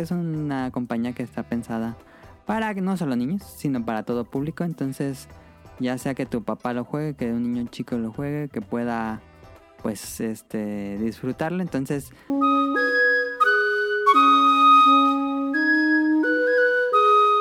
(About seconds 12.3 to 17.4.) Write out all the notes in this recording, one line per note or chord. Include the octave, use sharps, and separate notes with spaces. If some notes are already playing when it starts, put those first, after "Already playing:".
Already playing: C#4
D#6
B4 G#6
D#6
G#4 F#6
C#6
C#4 D#6
C#4
D#4 G#6
B4 F#6
G#6
F#6
G#4 D#6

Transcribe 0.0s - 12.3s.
es una compañía que está pensada para no solo niños, sino para todo público. Entonces, ya sea que tu papá lo juegue, que un niño chico lo juegue, que pueda, pues, este, disfrutarlo. Entonces,